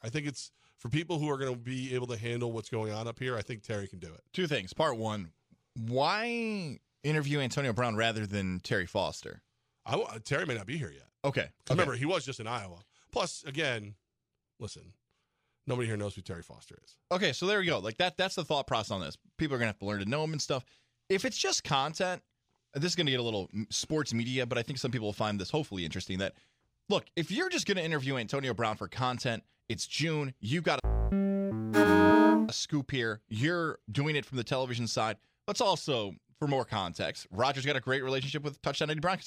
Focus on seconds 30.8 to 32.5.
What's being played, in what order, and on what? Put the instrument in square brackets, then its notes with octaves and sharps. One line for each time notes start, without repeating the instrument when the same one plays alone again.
[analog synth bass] A1
G3
A2
[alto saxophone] G#3 [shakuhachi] D#4
[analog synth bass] F#2 [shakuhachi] D#4
[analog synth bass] A3